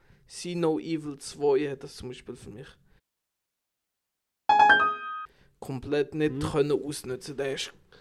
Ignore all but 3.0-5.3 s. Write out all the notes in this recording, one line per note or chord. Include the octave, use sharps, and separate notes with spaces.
G#5
G#5
G6
D#6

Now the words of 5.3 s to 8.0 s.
komplett nicht Mhm. können ausnutzen. Der ist